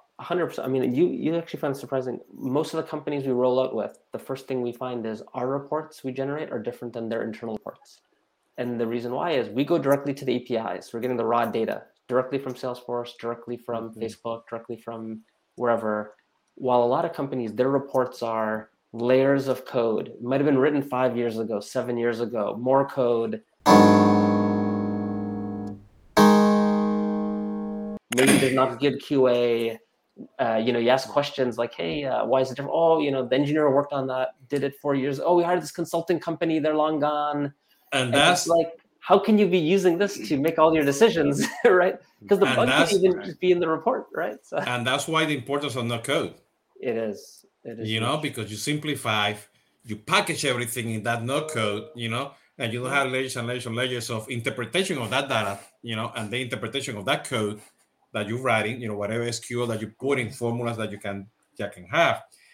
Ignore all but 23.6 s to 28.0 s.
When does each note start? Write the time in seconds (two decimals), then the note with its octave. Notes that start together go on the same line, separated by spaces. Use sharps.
23.66 G#2 D#3 F#3 B3 D4
26.17 D#3 G#3 D#4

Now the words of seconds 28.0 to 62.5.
Maybe there's not good QA uh, you know, you ask questions like, "Hey, uh, why is it different?" Oh, you know, the engineer worked on that, did it four years. Oh, we hired this consulting company; they're long gone. And And that's like, how can you be using this to make all your decisions, right? Because the And bug can even just be in the report, right? So and that's why the importance of no code. it is. It is. you know, because you simplify, you package everything in that no code, you know, and you don't have layers and layers and layers of interpretation of that data, you know, and the interpretation of that code that you're writing, you know, whatever SQL that you put in formulas that you can that can have.